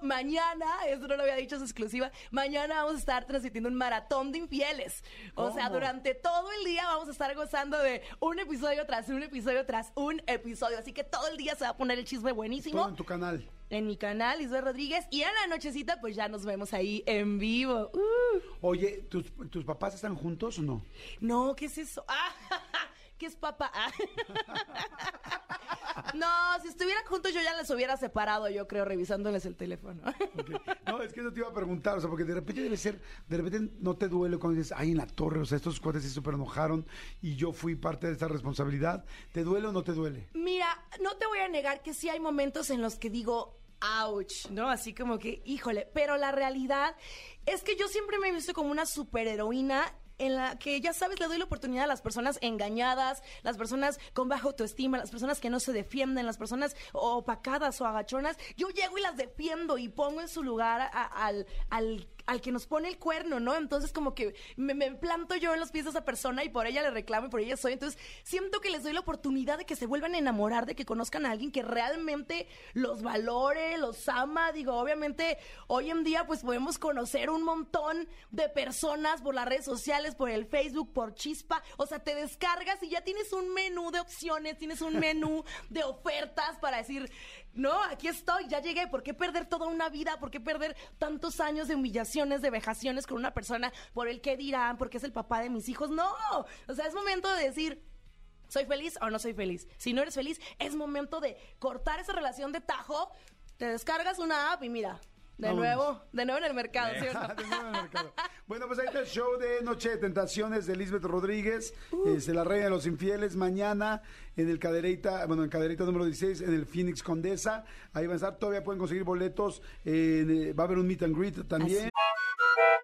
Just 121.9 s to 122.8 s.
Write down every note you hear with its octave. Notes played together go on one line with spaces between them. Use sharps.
E5 G#5 A#5 C#6
C#6 F#6
B4 E6 F6
A#4 B4 E5 G5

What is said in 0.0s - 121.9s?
Mañana, eso no lo había dicho, es exclusiva. Mañana vamos a estar transmitiendo un maratón de infieles. O sea, durante todo el día vamos a estar gozando de un episodio tras un episodio tras un episodio. Así que todo el día se va a poner el chisme buenísimo Todo en tu canal. En mi canal, Isabel Rodríguez. Y en la nochecita, pues ya nos vemos ahí en vivo. Uh. Oye, ¿tus, ¿tus papás están juntos o no? No, ¿qué es eso? Ah, ¿Qué es papá? Ah. No, si estuvieran juntos yo ya les hubiera separado, yo creo, revisándoles el teléfono. No, es que eso te iba a preguntar, o sea, porque de repente debe ser, de repente no te duele cuando dices, ay, en la torre, o sea, estos cuates se súper enojaron y yo fui parte de esta responsabilidad. ¿Te duele o no te duele? Mira, no te voy a negar que sí hay momentos en los que digo, ouch, ¿no? Así como que, híjole, pero la realidad es que yo siempre me he visto como una superheroína en la que, ya sabes, le doy la oportunidad a las personas engañadas, las personas con baja autoestima, las personas que no se defienden, las personas opacadas o agachonas. Yo llego y las defiendo y pongo en su lugar al, al al que nos pone el cuerno, ¿no? Entonces como que me, me planto yo en los pies de esa persona y por ella le reclamo y por ella soy. Entonces siento que les doy la oportunidad de que se vuelvan a enamorar, de que conozcan a alguien que realmente los valore, los ama. Digo, obviamente hoy en día pues podemos conocer un montón de personas por las redes sociales, por el Facebook, por Chispa. O sea, te descargas y ya tienes un menú de opciones, tienes un menú de ofertas para decir, no, aquí estoy, ya llegué. ¿Por qué perder toda una vida? ¿Por qué perder tantos años de de vejaciones con una persona por el que dirán, porque es el papá de mis hijos? No, o sea, es momento de decir, ¿soy feliz o no soy feliz? Si no eres feliz, es momento de cortar esa relación de tajo. Te descargas una app y mira, De Vámonos. nuevo, de nuevo en el mercado, ¿sí o no? De nuevo en el mercado. Bueno, pues ahí está el show de Noche de Tentaciones de Lisbeth Rodríguez, este, la reina de los infieles, mañana en el Cadereyta, bueno, en Cadereyta número 16, en el Phoenix Condesa. Ahí van a estar, todavía pueden conseguir boletos, en, eh, va a haber un meet and greet también.